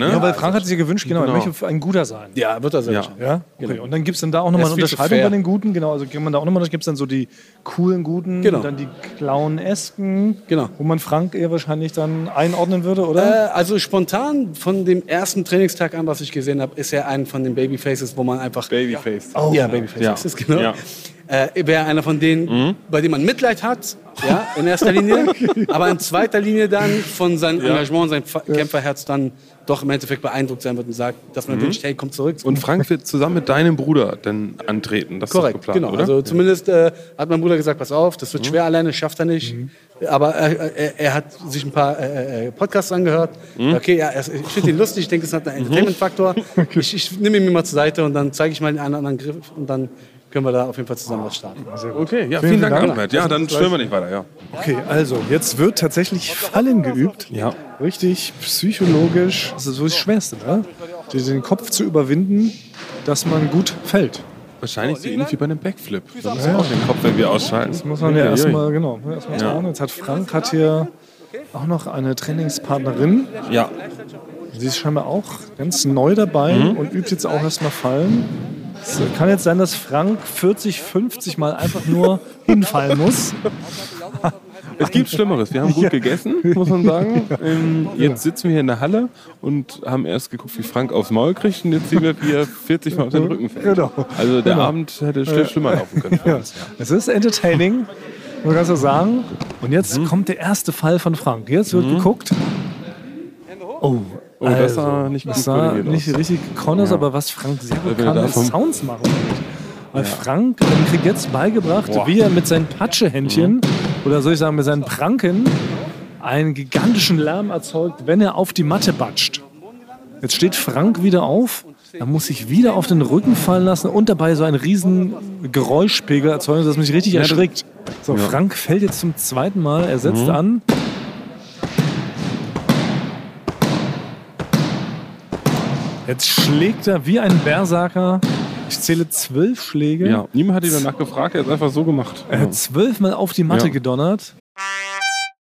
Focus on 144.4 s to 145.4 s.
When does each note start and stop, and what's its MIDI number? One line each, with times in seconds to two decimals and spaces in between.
144.58 144.98 55
145.00 145.25 79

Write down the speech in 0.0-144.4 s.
ne? Ja, weil Frank hat sich ja gewünscht, genau, er Genau. möchte ein guter sein. Ja, wird er sehr Ja. Ja, okay. Genau. Und dann gibt es dann da auch nochmal Er eine Unterscheidung bei den Guten. Genau, also gibt man da auch nochmal, gibt es dann so die coolen Guten, Genau. dann die Clownesken, Genau. wo man Frank eher wahrscheinlich dann einordnen würde, oder? Äh, also spontan von dem ersten Trainingstag an, was ich gesehen habe, ist er ein von den Babyfaces, wo man einfach Babyface. Oh. ja Babyface Ja. ist es genau. Ja. Äh, Wäre einer von denen, bei dem man Mitleid hat, ja, in erster Linie, aber in zweiter Linie dann von seinem Engagement, sein Fa- Kämpferherz dann doch im Endeffekt beeindruckt sein wird und sagt, dass man wünscht, hey, komm zurück. Und Frank wird zusammen mit deinem Bruder dann antreten. Das Korrekt, ist geplant, genau. oder? Also zumindest äh, hat mein Bruder gesagt, pass auf, das wird schwer alleine, schafft er nicht. Aber äh, er, er hat sich ein paar äh, äh, Podcasts angehört. Okay, ja, er- ich finde ihn lustig, ich denke, es hat einen Entertainment-Faktor. Ich, ich nehme ihn mir mal zur Seite und dann zeige ich mal den einen oder anderen Griff und dann können wir da auf jeden Fall zusammen was starten. okay, ja, Vielen vielen Dank, Dank. Ahmed. Ja, dann stören wir nicht weiter, ja. Okay, also jetzt wird tatsächlich Fallen geübt. Ja. Richtig psychologisch. Das ist so das Schwerste, ne? Die- Den Kopf zu überwinden, dass man gut fällt. Wahrscheinlich so ähnlich wie bei einem Backflip. Da muss man auch den Kopf irgendwie ausschalten. Das muss man ja Uiuiui. erstmal, genau, erstmal Ja. trauen. Jetzt hat Frank hat hier auch noch eine Trainingspartnerin. Ja, Sie ist scheinbar auch ganz neu dabei Mhm. und übt jetzt auch erstmal Fallen. Es kann jetzt sein, dass Frank 40, 50 Mal einfach nur hinfallen muss. es gibt Schlimmeres. Wir haben gut gegessen, muss man sagen. Ähm, jetzt sitzen wir hier in der Halle und haben erst geguckt, wie Frank aufs Maul kriegt und jetzt sehen wir, wie er 40 Mal auf seinen Rücken fällt. Genau. Also der Abend hätte schlimm schlimmer laufen können. Ja. Es ist entertaining, man kann so sagen. Und jetzt Mhm. kommt der erste Fall von Frank. Jetzt wird geguckt. Oh, Oh, das sah nicht das sah nicht richtig gekonnt aus, aber was Frank sehr gut kann, ist Sounds machen. Weil Frank ähm, kriegt jetzt beigebracht, Boah. wie er mit seinen Patschehändchen Mhm. oder soll ich sagen mit seinen Pranken einen gigantischen Lärm erzeugt, wenn er auf die Matte batscht. Jetzt steht Frank wieder auf, er muss sich wieder auf den Rücken fallen lassen und dabei so einen riesen Geräuschpegel erzeugen, dass man sich richtig erschrickt. So, Frank fällt jetzt zum zweiten Mal, er setzt Mhm. an. Jetzt schlägt er wie ein Berserker. Ich zähle zwölf Schläge. Ja, niemand hat ihn danach gefragt, er hat es einfach so gemacht. Er hat zwölfmal auf die Matte Ja. gedonnert.